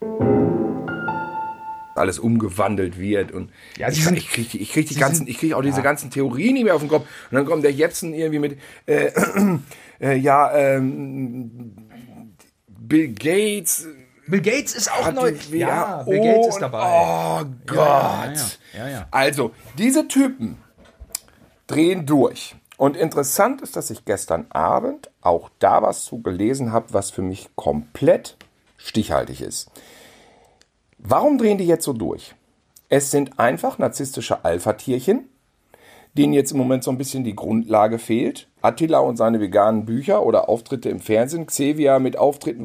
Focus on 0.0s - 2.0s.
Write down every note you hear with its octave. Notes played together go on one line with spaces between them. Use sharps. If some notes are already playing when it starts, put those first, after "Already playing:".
A3
F1 A#1 C#3 G#3
A2 C3 E3
F6
A5